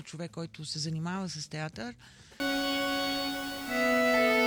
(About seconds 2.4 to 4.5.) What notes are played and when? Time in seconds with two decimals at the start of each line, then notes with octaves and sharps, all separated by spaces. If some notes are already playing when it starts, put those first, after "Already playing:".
Already playing: C#4 F#5
3.68 B3 E5
4.14 A4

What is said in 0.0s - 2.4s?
човек, който се занимава с театър,